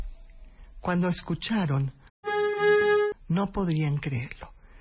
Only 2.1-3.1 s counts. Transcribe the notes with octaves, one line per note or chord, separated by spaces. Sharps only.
G#4
G#4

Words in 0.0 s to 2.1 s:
Cuando escucharon,